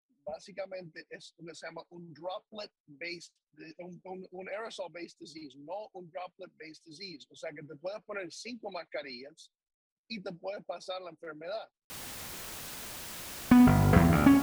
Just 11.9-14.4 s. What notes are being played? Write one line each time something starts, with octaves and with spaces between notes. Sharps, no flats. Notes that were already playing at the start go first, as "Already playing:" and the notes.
B3
G1
E2
D2
C#4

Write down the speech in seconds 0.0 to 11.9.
básicamente es lo que se llama un droplet-based, un, un aerosol-based disease, no un droplet-based disease. O sea que te puedes poner cinco mascarillas y te puedes pasar la enfermedad